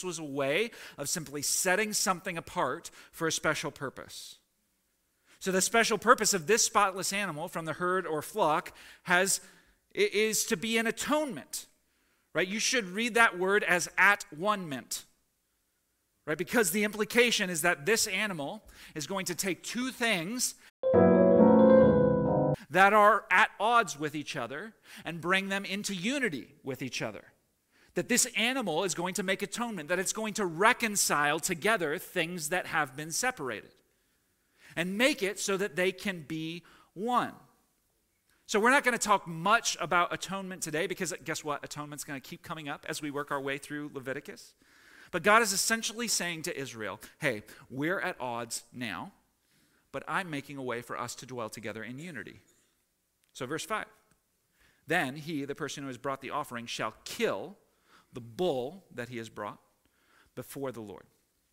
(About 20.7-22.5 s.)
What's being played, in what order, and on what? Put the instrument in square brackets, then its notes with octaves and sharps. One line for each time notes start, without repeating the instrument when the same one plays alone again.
[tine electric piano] C5
[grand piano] A#2 F#3 B3 E4 [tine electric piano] B4
[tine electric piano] C#5
B4
[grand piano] F3 A3 C#4 F#4 A#4 [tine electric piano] C5
[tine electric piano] B4
C5
C5
[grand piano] C#2 C3 E3 [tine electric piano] B4
[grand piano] D3 G3 C4 D#4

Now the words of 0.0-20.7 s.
was a way of simply setting something apart for a special purpose. So the special purpose of this spotless animal from the herd or flock has is to be an atonement. Right? You should read that word as at one meant. Right? Because the implication is that this animal is going to take two things